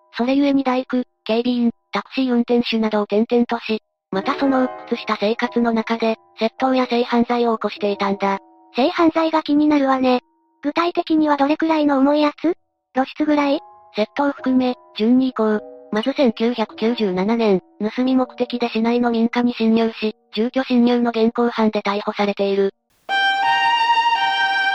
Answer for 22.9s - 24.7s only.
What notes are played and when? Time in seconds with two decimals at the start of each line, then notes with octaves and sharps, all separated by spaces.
23.10 G5
23.45 A#5
24.18 G5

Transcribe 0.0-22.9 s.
それゆえに大工、警備員、タクシー運転手などを転々とし、またその鬱屈した生活の中で、窃盗や性犯罪を起こしていたんだ。性犯罪が気になるわね。具体的にはどれくらいの重いやつ？露出ぐらい？窃盗含め、順に行こう。まず1997年、盗み目的で市内の民家に侵入し、住居侵入の現行犯で逮捕されている。